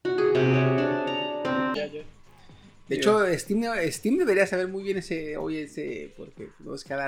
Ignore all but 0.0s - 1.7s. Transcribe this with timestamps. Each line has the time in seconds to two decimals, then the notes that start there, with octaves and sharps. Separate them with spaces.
0.05 F#4
0.18 G#4
0.35 C3
0.54 C#5
0.78 D4
1.07 A#5
1.45 C4